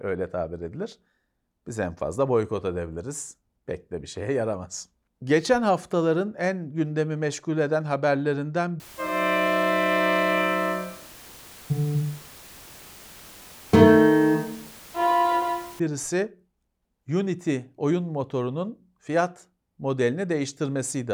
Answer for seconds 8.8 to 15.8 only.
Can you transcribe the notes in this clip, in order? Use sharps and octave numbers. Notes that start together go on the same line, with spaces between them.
F#3 D#4 C5 D5 E5
D3
D#3 A3
F4 B5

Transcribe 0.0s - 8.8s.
Öyle tabir edilir. Biz en fazla boykot edebiliriz. Pek de bir şeye yaramaz. Geçen haftaların en gündemi meşgul eden haberlerinden